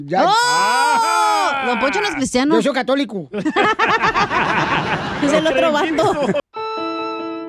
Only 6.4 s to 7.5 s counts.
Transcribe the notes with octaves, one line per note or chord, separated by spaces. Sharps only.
A4 E6
E4
A4
E4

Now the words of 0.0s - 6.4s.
Ya. Ah. Don Poncho no es cristiano. Yo soy católico. Es el otro vato.